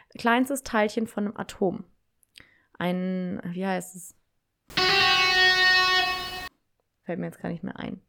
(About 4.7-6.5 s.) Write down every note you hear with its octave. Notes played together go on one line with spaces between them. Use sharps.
F#4
G4
F#4